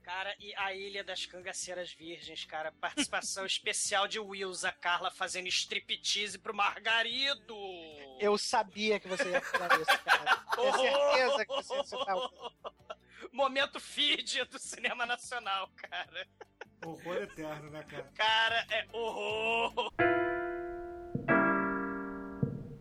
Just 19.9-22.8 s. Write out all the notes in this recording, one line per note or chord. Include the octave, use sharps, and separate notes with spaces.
E4 F4 B4
G3 A#3 C#4 E4 E5